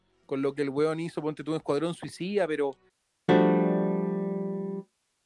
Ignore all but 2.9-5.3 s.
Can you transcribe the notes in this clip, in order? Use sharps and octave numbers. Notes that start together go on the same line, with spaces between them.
F3 G3 A3 D4 F#4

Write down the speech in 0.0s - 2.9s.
lo que el weón hizo, ponte tú en Escuadrón Suicida, pero,